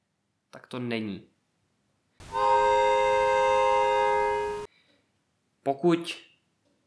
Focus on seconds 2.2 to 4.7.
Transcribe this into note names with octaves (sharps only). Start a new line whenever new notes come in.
G#4 C5 A#5